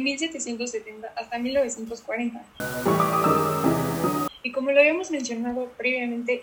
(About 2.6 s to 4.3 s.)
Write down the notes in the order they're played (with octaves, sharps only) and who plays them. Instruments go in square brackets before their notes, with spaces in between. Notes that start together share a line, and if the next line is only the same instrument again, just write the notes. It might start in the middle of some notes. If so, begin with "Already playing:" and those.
Already playing: [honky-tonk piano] C#2 B2 F#6
A2 E3 G3 C#6
D6
D#6
F#2 D#3 G#3 E6
E2 C3 E3 G#3
D3 F#3 D#6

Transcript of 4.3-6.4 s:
Y como lo habíamos mencionado previamente,